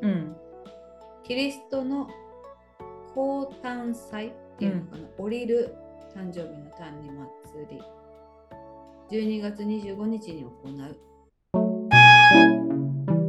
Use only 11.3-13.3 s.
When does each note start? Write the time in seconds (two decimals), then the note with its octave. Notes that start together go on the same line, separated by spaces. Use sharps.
11.54 F#3 A3
11.93 B2 G#5
12.31 G3 A#3 C#4 E4
12.70 C#3
13.08 E3 G3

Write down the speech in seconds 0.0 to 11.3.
うん。キリストの降誕祭っていうのかな、降りる誕生日の誕に祭り。12月25日に行う。